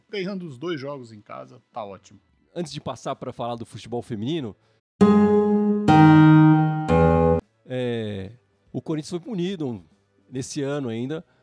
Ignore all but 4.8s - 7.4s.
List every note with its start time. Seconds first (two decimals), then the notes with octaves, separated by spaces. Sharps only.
5.01 G#3
5.88 D#3
6.88 E2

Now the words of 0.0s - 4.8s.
Ganhando os dois jogos em casa, tá ótimo. Antes de passar para falar do futebol feminino,